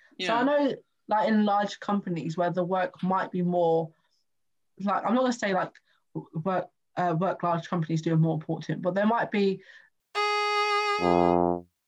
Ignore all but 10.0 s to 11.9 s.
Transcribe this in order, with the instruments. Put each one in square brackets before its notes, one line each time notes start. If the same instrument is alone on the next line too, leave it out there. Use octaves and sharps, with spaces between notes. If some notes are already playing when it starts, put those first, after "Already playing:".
[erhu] G#4
[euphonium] F2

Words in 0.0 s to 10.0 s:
Yeah. So I know like in large companies where the work might be more like I'm not gonna say like work uh, work large companies do more important, but there might be